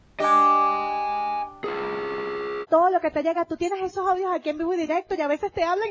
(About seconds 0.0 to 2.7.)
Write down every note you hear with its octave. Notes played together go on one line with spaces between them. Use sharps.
D4 G4 D#5 G#5
F4 G#4